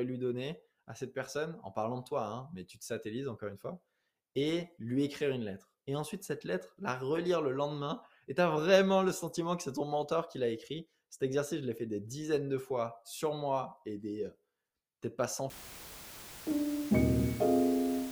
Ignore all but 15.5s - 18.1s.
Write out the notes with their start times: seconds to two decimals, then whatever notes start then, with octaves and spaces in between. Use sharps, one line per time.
16.47 D4 D#4
16.91 D#1 C2 F#3 D#5 C#7
17.40 C4 F4 G#4 A4 D#5 F5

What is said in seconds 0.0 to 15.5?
lui donner à cette personne en parlant de toi, hein, mais tu te satellises encore une fois, et lui écrire une lettre. Et ensuite, cette lettre, la relire le lendemain, et tu as vraiment le sentiment que c'est ton mentor qui l'a écrit, Cet exercice, je l'ai fait des dizaines de fois sur moi et des, euh, peut-être pas 100